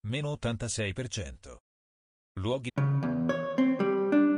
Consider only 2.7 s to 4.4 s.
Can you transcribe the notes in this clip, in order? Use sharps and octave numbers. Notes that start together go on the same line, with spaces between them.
C#3
E2
C#5
C4
G3
D4